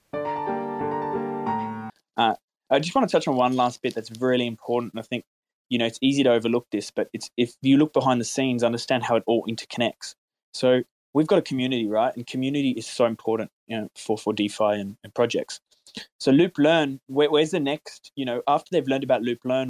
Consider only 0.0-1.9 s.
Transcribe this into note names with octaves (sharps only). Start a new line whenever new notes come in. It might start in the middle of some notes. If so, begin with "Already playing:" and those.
D3 D5
A#5
A5
G3 A#3 G5
D3 A5
A#5
A5
G3 A#3
A2 A#5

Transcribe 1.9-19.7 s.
Uh, I just want to touch on one last bit that's really important. I think you know it's easy to overlook this, but it's if you look behind the scenes, understand how it all interconnects. So we've got a community, right? And community is so important, you know, for for DeFi and, and projects. So loop learn, where, where's the next, you know, after they've learned about loop learn